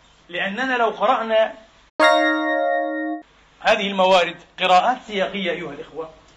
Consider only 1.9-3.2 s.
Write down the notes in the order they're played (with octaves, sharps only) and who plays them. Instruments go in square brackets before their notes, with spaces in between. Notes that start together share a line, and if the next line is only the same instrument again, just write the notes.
[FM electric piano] D#4 C#5 F5 A#6